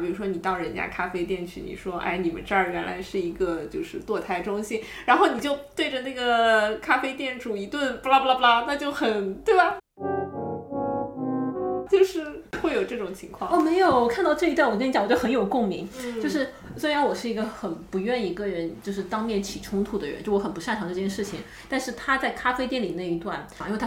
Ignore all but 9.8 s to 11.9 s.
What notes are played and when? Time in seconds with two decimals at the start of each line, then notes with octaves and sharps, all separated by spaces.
9.99 F#2 C#3 F#3 D4 G4
10.31 F#2 A2 D3 A#3 C#4
10.70 G#1 A#2 B3 C#4
11.16 B2 D#3 C4
11.53 G#1 G2 C4 F#4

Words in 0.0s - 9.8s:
比如说你到人家咖啡店去，你说，哎，你们这儿原来是一个就是堕胎中心，然后你就对着那个咖啡店主一顿巴拉巴拉巴拉，那就很对吧？